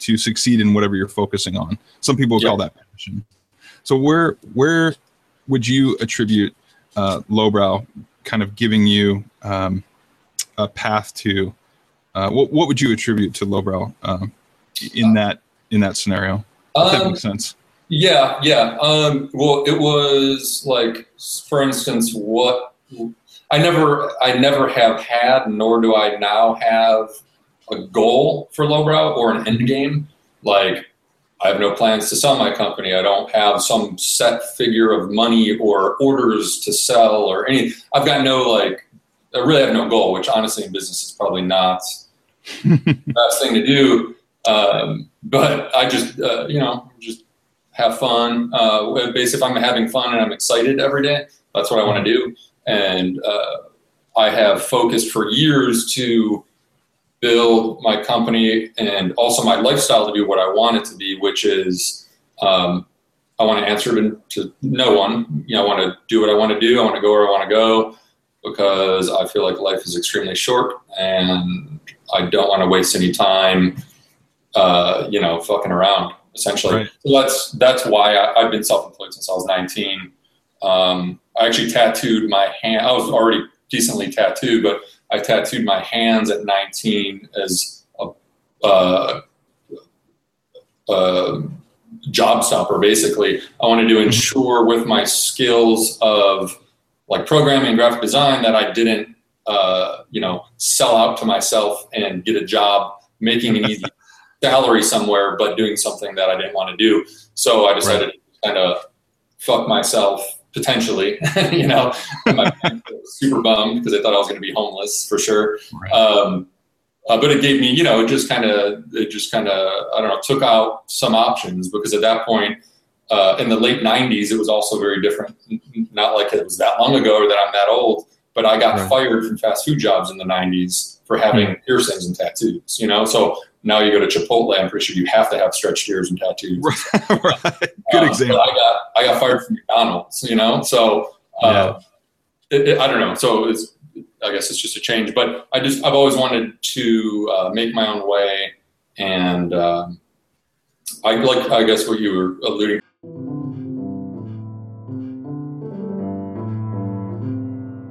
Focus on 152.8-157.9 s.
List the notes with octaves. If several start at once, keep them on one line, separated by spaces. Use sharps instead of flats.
E3
C3
D3
C3
C3
C3
G2
A2
C3
D3
A3
G3
A3
G3
G2
A2
G2
A2
C3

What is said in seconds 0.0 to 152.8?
to succeed in whatever you're focusing on. Some people would call that passion. So where where would you attribute uh, lowbrow kind of giving you um, a path to uh, what, what would you attribute to lowbrow um, in that in that scenario if that um, makes sense Yeah, yeah. Um, well, it was like, for instance, what I never, I never have had, nor do I now have a goal for lowbrow or an end game. Like, I have no plans to sell my company. I don't have some set figure of money or orders to sell or any. I've got no like. I really have no goal, which honestly in business is probably not the best thing to do. Um, but I just, uh, you know, just have fun. Uh, basically, if I'm having fun and I'm excited every day, that's what I want to do. And uh, I have focused for years to build my company and also my lifestyle to be what I want it to be, which is um, I want to answer to, to no one. You know, I want to do what I want to do. I want to go where I want to go because I feel like life is extremely short and I don't want to waste any time, uh, you know, fucking around essentially. Right. So that's that's why I, I've been self-employed since I was 19. Um, I actually tattooed my hand. I was already decently tattooed, but I tattooed my hands at 19 as a, uh, a job stopper. Basically, I wanted to ensure with my skills of like programming and graphic design that I didn't, uh, you know, sell out to myself and get a job making an easy salary somewhere, but doing something that I didn't want to do. So I decided to kind of fuck myself potentially, you know, my parents were super bummed because they thought I was going to be homeless for sure. Right. Um, uh, but it gave me, you know, it just kind of, it just kind of, I don't know, took out some options because at that point, uh, in the late '90s, it was also very different. Not like it was that long ago or that I'm that old, but I got Right. fired from fast food jobs in the '90s for having piercings and tattoos. You know, so now you go to Chipotle, I'm pretty sure you have to have stretched ears and tattoos. right. Good Uh, example. I got I got fired from McDonald's, you know. So uh, it, it- I don't know. So it's I guess it's just a change. But I just I've always wanted to uh, make my own way, and um, I like I guess what you were alluding